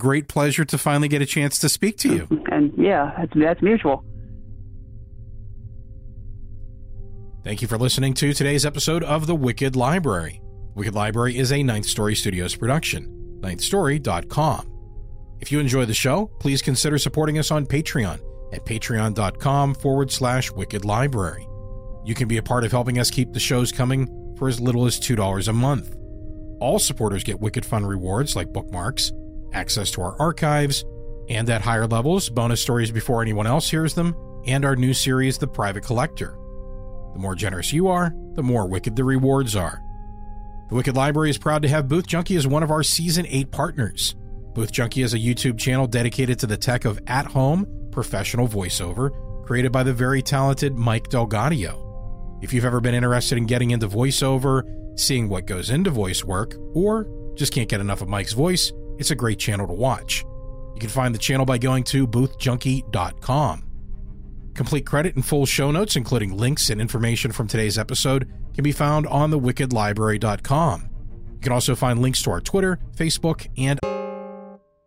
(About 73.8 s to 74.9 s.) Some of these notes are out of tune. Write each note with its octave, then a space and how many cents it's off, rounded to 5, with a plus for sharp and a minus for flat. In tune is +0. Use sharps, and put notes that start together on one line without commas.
G3 +0 G#4 +0 C5 +45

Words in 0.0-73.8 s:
great pleasure to finally get a chance to speak to you. And yeah, that's that's mutual. Thank you for listening to today's episode of The Wicked Library. Wicked Library is a Ninth Story Studios production, ninthstory.com. If you enjoy the show, please consider supporting us on Patreon at patreon.com forward slash wicked library. You can be a part of helping us keep the shows coming for as little as $2 a month. All supporters get Wicked Fun rewards like bookmarks, access to our archives, and at higher levels, bonus stories before anyone else hears them, and our new series, The Private Collector. The more generous you are, the more wicked the rewards are. The Wicked Library is proud to have Booth Junkie as one of our Season 8 partners. Booth Junkie is a YouTube channel dedicated to the tech of at home professional voiceover, created by the very talented Mike DelGaudio. If you've ever been interested in getting into voiceover, seeing what goes into voice work, or just can't get enough of Mike's voice, it's a great channel to watch. You can find the channel by going to boothjunkie.com. Complete credit and full show notes, including links and information from today's episode, can be found on thewickedlibrary.com. You can also find links to our Twitter, Facebook, and